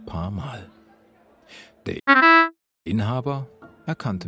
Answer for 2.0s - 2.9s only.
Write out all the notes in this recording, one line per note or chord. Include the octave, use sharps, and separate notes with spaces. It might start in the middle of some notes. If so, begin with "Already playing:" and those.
C#4
C4
E4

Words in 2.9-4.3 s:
Inhaber erkannte